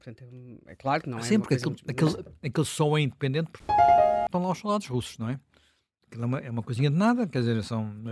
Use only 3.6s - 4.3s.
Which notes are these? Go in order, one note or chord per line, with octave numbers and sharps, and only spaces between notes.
G#5
F5
F5
D#5